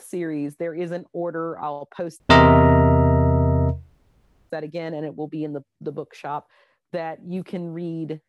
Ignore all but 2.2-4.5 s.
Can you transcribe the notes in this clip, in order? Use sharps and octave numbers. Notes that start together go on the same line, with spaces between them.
E2 C3 A#4 D#5 E5 A#5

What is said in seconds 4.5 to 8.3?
that again, and it will be in the the bookshop that you can read